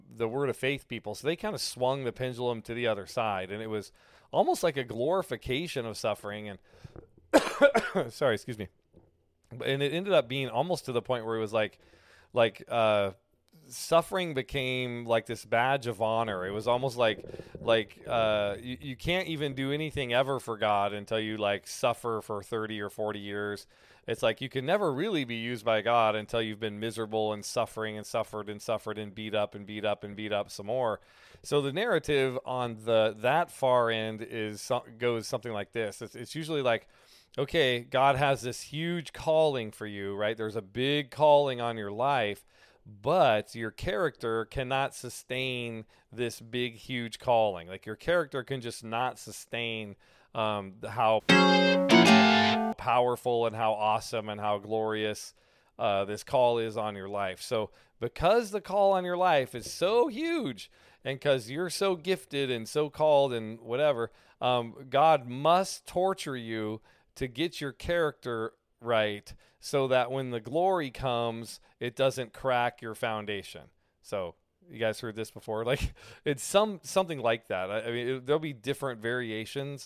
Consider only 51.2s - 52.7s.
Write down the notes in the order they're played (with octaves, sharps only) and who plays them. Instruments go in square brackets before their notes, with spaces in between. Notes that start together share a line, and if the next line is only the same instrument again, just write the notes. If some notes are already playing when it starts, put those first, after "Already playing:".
[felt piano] F#3 [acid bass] C#4 [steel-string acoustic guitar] G#4 [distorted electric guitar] C5
[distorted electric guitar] A2 F#5 [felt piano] F3 E4 [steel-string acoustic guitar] A#3 F4
[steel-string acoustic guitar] A3 F5 F#5 [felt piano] G4 [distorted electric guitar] A#4 G#5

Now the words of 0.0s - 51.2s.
the word of faith people. So they kind of swung the pendulum to the other side, and it was almost like a glorification of suffering. And sorry, excuse me. And it ended up being almost to the point where it was like, like uh, suffering became like this badge of honor. It was almost like like uh, you, you can't even do anything ever for God until you like suffer for 30 or 40 years. It's like you can never really be used by God until you've been miserable and suffering and suffered and suffered and beat up and beat up and beat up some more. So the narrative on the that far end is goes something like this. It's, it's usually like okay, God has this huge calling for you, right? There's a big calling on your life, but your character cannot sustain this big, huge calling. Like your character can just not sustain um, how